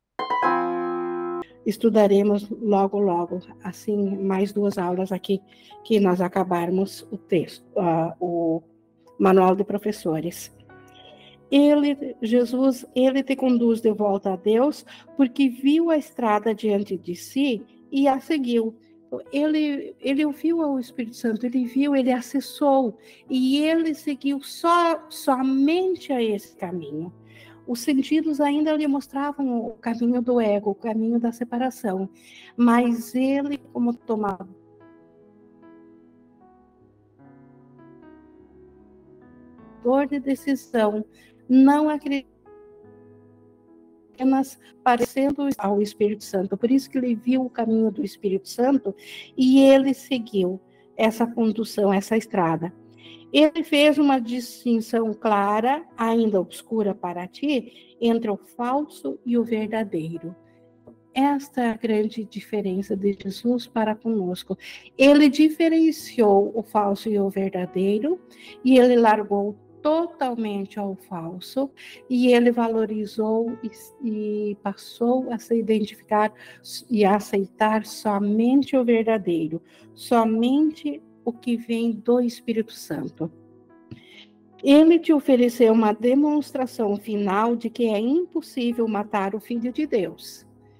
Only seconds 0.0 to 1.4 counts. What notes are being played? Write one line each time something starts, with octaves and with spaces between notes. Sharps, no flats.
C6
B5
F3 C4 F4 G#5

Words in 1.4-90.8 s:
estudaremos logo, logo, assim, mais duas aulas aqui, que nós acabarmos o texto, uh, o manual de professores. Ele, Jesus, ele te conduz de volta a Deus, porque viu a estrada diante de si e a seguiu. Ele, ele ouviu ao Espírito Santo, ele viu, ele acessou, e ele seguiu só, somente a esse caminho os sentidos ainda lhe mostravam o caminho do ego, o caminho da separação, mas ele, como tomador de decisão, não acredita apenas parecendo ao Espírito Santo. Por isso que ele viu o caminho do Espírito Santo e ele seguiu essa condução, essa estrada. Ele fez uma distinção clara, ainda obscura para ti, entre o falso e o verdadeiro. Esta é a grande diferença de Jesus para conosco. Ele diferenciou o falso e o verdadeiro, e ele largou totalmente ao falso e ele valorizou e, e, passou a se identificar e a aceitar somente o verdadeiro, somente o que vem do Espírito Santo. Ele te ofereceu uma demonstração final de que é impossível matar o Filho de Deus.